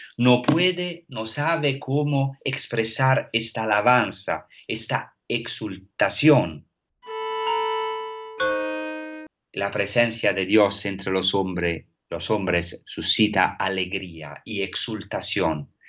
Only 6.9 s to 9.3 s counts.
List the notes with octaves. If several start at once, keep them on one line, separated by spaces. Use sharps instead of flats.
A4 B5
A#5
D#4 C5 C#6 F#6